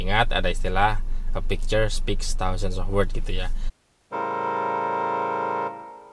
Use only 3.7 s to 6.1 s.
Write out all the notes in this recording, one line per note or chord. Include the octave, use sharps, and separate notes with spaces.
A2 C#3 G3 A4 A#4 C5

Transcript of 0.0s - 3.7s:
Ingat ada istilah a picture speaks thousands of words gitu ya.